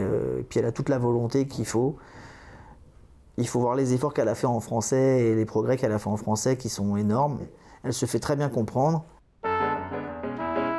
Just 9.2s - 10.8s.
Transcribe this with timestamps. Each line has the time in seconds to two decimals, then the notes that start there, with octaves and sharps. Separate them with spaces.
9.44 F#2 A4
9.60 D3 G#3 B3 D4
9.76 F#2
9.91 D3 G#3 B3 D4
10.07 E2
10.23 B2 G#3 C#4
10.39 E2 E4
10.55 B2 G#3 C#4